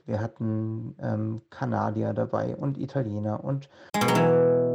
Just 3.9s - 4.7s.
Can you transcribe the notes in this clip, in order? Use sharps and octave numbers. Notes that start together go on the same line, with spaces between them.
G#3
B2
F#3
E3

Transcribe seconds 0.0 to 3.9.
Wir hatten ähm, Kanadier dabei und Italiener und